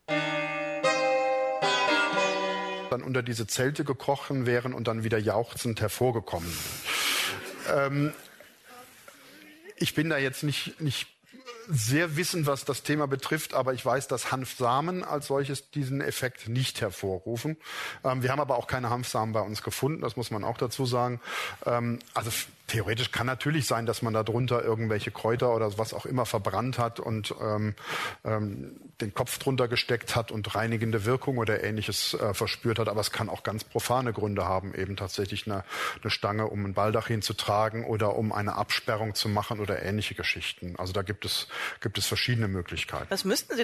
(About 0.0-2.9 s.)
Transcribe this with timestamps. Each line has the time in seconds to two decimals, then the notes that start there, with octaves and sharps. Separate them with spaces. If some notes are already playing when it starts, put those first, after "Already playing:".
0.08 D#3 D4
0.83 C4 C5 D#5
1.62 B3 C#4 G4
1.87 A#3 D4 D#4
2.13 F#3 B4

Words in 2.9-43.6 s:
dann unter diese Zelte gekrochen wären und dann wieder jauchzend hervorgekommen. Ähm, ich bin da jetzt nicht, nicht sehr wissen, was das Thema betrifft, aber ich weiß, dass Hanfsamen als solches diesen Effekt nicht hervorrufen. Ähm, wir haben aber auch keine Hanfsamen bei uns gefunden, das muss man auch dazu sagen. Ähm, also theoretisch kann natürlich sein, dass man da drunter irgendwelche Kräuter oder was auch immer verbrannt hat und ähm, ähm, den Kopf drunter gesteckt hat und reinigende Wirkung oder ähnliches äh, verspürt hat. Aber es kann auch ganz profane Gründe haben, eben tatsächlich eine, eine Stange, um ein Baldachin zu tragen oder um eine Absperrung zu machen oder ähnliche Geschichten. Also da gibt es gibt es verschiedene Möglichkeiten. Was müssten Sie